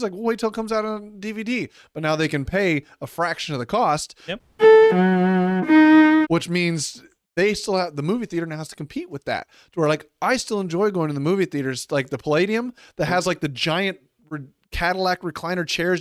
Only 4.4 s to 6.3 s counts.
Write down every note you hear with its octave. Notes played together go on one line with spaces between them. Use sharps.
A4
F#3
D#4